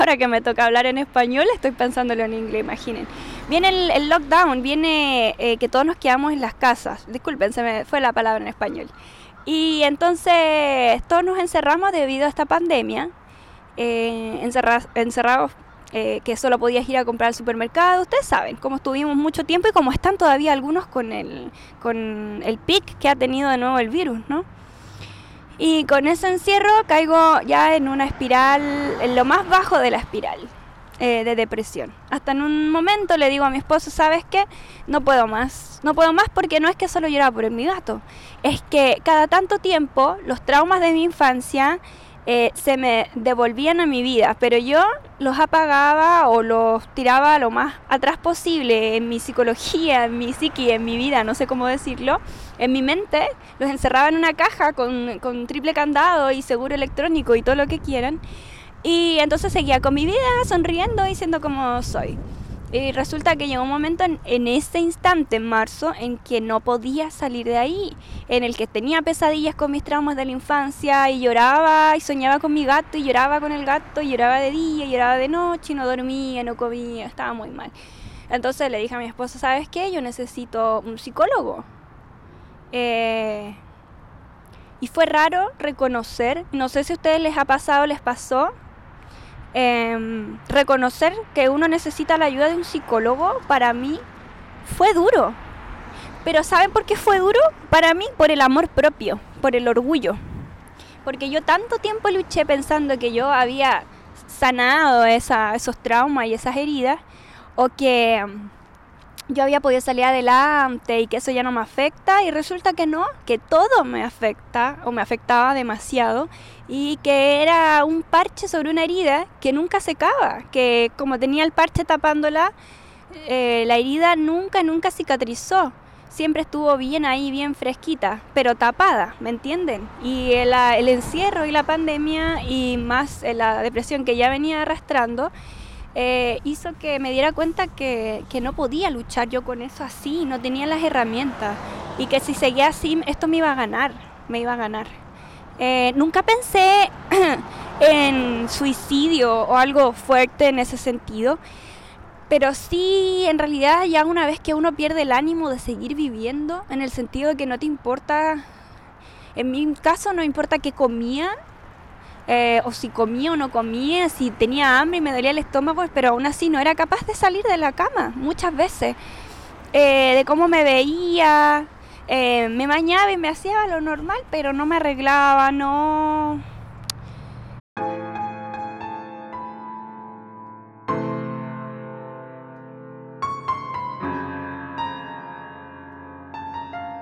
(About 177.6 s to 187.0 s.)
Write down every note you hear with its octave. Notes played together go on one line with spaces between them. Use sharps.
A2 F3 A3 G#5
G#5
G#5
A5
B5
C3 E3 A3 C6
C#6
C6
B5
F2 C#3 F#3
A#5
A5
A#5
F5